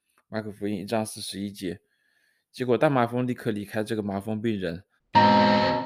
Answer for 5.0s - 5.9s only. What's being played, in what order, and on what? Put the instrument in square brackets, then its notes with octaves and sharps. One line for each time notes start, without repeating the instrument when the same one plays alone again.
[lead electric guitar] E2 C4 [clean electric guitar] G#2 [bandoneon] B2 [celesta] A#5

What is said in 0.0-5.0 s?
马可福音一章四十一节。结果，大麻风立刻离开这个麻风病人，